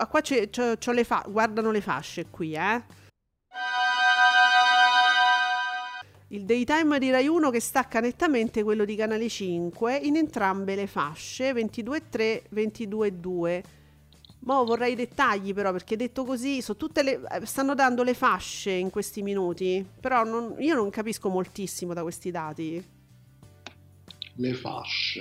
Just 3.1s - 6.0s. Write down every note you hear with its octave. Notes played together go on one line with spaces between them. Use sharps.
F#5 B5 D#6 F#6 G6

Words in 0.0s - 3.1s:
Ah, qua c'è, c'ho- c'ho le fa- guardano le fasce qui, eh.